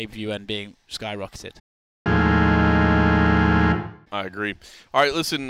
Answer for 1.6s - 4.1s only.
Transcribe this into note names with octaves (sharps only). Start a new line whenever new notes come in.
D#2 A2 F3 G#3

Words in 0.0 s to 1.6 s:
per view and being skyrocketed.